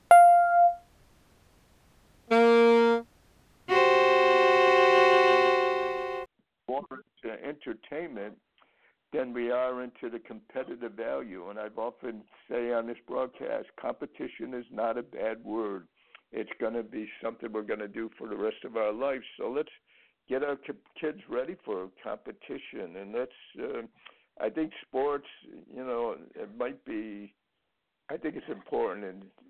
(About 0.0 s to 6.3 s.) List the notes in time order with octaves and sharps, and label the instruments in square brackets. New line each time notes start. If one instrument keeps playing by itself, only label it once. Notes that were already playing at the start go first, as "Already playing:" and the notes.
[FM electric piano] F5
[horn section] A#3
[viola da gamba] F#4 G4 C5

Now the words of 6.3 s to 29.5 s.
more into entertainment than we are into the competitive value. And I've often say on this broadcast, competition is not a bad word. It's going to be something we're going to do for the rest of our life. So let's get our kids ready for competition, and let's. Uh, I think sports, you know, it might be. I think it's important in